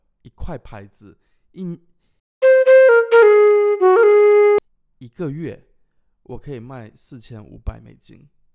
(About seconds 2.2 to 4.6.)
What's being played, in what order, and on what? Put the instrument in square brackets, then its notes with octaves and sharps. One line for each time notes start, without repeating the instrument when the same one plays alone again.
[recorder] C5
C5
A#4
A#4
G#4
F#4
A#4
G#4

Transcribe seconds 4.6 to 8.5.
一个月我可以卖四千五百美金，